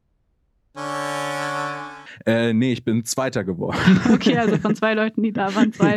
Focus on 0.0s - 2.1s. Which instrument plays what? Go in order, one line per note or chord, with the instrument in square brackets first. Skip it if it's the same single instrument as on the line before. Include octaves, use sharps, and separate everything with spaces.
[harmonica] D3 C#4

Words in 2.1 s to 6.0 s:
äh, nee, ich bin Zweiter geworden. Okay, also von zwei Leuten, die da waren, zwei.